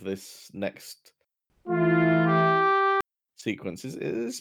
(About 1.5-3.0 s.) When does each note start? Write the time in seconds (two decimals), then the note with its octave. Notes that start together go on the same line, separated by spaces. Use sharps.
1.68 E3 A3 E4 F4
2.26 G4